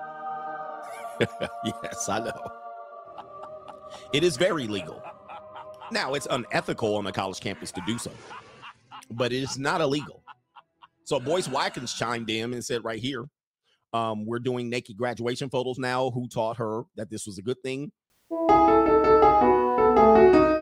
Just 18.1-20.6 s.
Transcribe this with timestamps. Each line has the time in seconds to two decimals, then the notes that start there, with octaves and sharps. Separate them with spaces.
18.31 E4
18.49 G#4
18.68 A4
18.86 D#4 A4
19.04 A4
19.22 G#4
19.41 B3 F#4
19.78 A4
19.97 A3 G#4
20.15 F#4
20.33 D#4